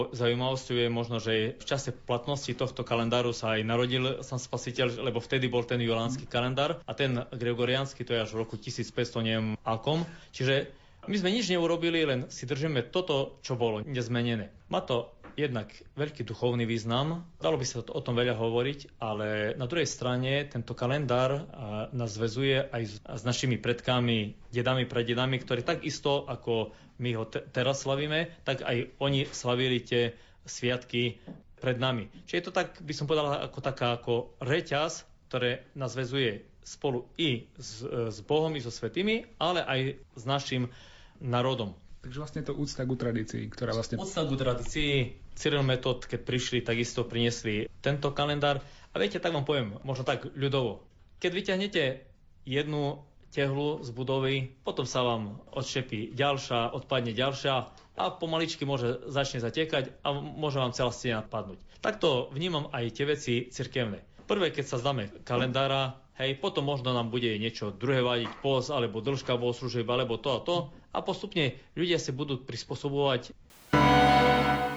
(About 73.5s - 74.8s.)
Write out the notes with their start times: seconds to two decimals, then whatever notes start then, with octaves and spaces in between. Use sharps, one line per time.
73.73 C#2 D3 B3 B4 F#5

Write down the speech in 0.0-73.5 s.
zaujímavosťou je možno, že v čase platnosti tohto kalendáru sa aj narodil sám spasiteľ, lebo vtedy bol ten julánsky kalendár a ten gregoriánsky to je až v roku 1500, neviem akom. Čiže my sme nič neurobili, len si držíme toto, čo bolo nezmenené. Má to jednak veľký duchovný význam, dalo by sa o tom veľa hovoriť, ale na druhej strane tento kalendár nás zväzuje aj s našimi predkami, dedami, prededami, ktorí takisto ako my ho te- teraz slavíme, tak aj oni slavili tie sviatky pred nami. Čiže je to tak, by som povedal, ako taká ako reťaz, ktoré nás väzuje spolu i s, s Bohom, i so svetými, ale aj s našim národom. Takže vlastne to úcta ku tradícii, ktorá vlastne... Úcta ku tradícii. Cyril Metod, keď prišli, takisto priniesli tento kalendár. A viete, tak vám poviem, možno tak ľudovo. Keď vyťahnete jednu tehlu z budovy, potom sa vám odšepí ďalšia, odpadne ďalšia a pomaličky môže začne zatekať a môže vám celá stena padnúť. Takto vnímam aj tie veci cirkevné. Prvé, keď sa zdáme kalendára, hej, potom možno nám bude niečo druhé vadiť, pos, alebo dĺžka bohoslúžieb, alebo to a to. A postupne ľudia si budú prispôsobovať